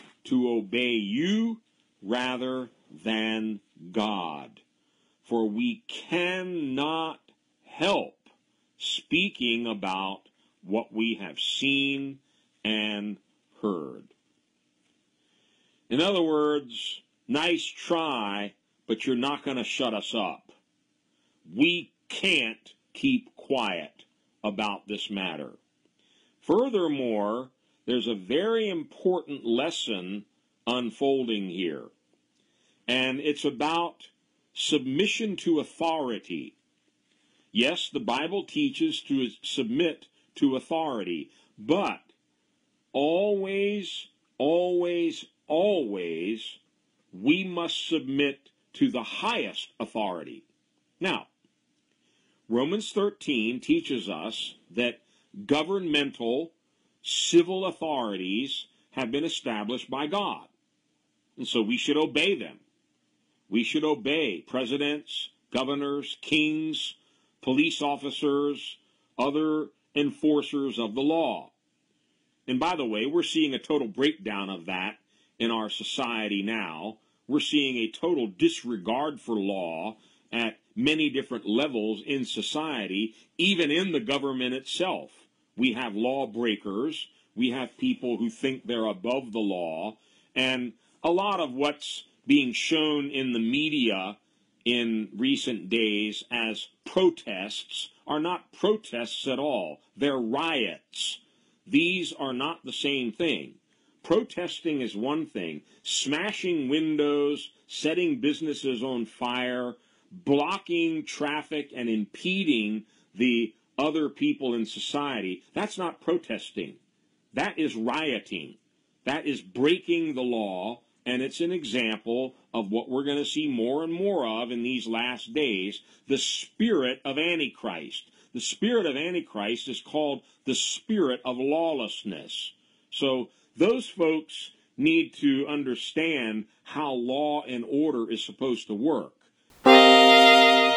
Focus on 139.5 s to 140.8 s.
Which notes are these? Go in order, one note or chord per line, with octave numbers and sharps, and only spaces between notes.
C4 G4 A#4 D#5 F5